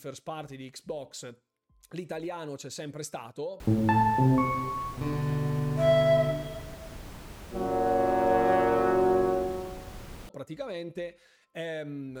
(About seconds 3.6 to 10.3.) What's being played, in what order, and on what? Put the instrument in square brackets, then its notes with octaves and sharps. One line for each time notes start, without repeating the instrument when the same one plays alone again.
[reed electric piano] A2
A5
C3
C#6
[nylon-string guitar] B2 D3
[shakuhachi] E5
[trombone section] F#2 A#2 F#3